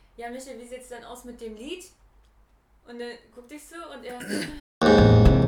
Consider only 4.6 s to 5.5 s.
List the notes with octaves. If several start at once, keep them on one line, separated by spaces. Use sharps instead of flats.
D#2 G#2
A1 E2
C3 E3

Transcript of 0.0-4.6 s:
ja Michael, wie sieht es dann aus mit dem Lied? Und dann guckte ich so und er,